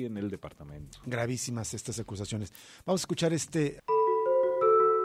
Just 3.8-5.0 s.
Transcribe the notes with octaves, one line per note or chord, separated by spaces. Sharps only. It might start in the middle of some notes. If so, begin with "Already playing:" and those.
A4 B5
F#4
C5
F#4
A4 E6
F#4